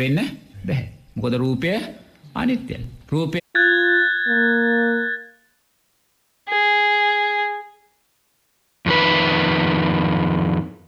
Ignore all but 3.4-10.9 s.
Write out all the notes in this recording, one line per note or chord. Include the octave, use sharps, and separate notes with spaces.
F4 F#6 G#6 A6
A#3
G#4
F2 D#3 B4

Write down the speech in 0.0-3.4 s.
වෙන්න බැහැ. මොකොද රූපය අනිත්‍යය. රූපය